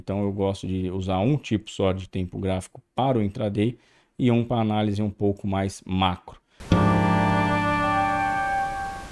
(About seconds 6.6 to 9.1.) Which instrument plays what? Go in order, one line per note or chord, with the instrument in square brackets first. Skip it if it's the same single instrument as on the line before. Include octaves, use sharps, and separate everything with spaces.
[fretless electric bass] G#2 F3 [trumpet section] A#3 E4 G4 [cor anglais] D4
[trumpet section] C#5 G5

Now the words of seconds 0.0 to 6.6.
Então eu gosto de usar um tipo só de tempo gráfico para o intraday e um para análise um pouco mais macro.